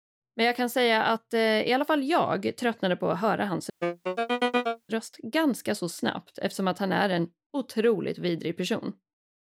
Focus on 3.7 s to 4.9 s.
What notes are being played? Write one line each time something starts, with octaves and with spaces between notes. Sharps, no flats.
F3
F#3
A#3
B3
B3
B3
A#3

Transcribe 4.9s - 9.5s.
röst ganska så snabbt eftersom att han är en otroligt vidrig person.